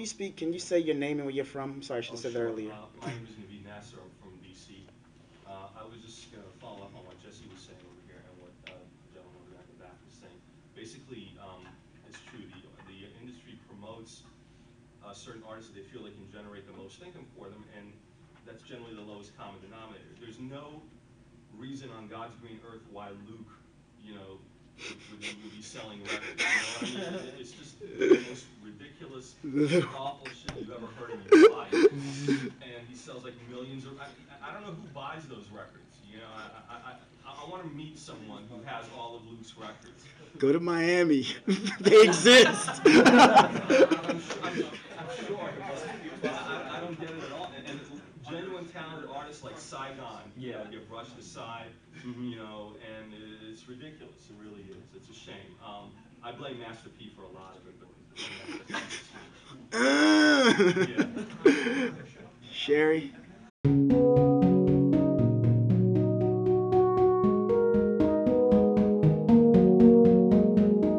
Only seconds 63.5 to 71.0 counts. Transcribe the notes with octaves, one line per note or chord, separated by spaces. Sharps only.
C#3
B3
C#3
F#3
C#3
D#4
A#2
A#2
F#3
D#4
F#4
F#4
F#4
F#4
G#3
A#4
G#3
D#4
B3
G#3
G#3
D#3
A#3
F#3
A#3
F#3
G#3
G#3
D#4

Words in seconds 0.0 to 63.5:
you speak, can you say your name and where you're from? I'm sorry, I should have Oh, said that earlier. Uh, My name is Naveed Nasser, I'm from DC. Uh, I was just gonna follow up on what Jesse was saying over here and what uh, the gentleman over there in the back was saying. Basically, um, it's true, the, the industry promotes uh, certain artists that they feel they can generate the most income for them, and that's generally the lowest common denominator. There's no reason on God's green earth why Luke, you know, would, would, would be selling records. You know what I mean? It's just the most ridiculous, awful shit you've ever heard in your life. And he sells like millions of. I, I don't know who buys those records. You know, I I, I, I want to meet someone who has all of Luke's records. Go to Miami. they exist. I'm sure, I'm, I'm sure, but I, I don't get it at all. And, and genuine talented artists like Saigon, you know, get brushed aside, you know, and it's ridiculous. It really is. It's a shame. Um, I blame Master P for a lot of it, but. Sherry.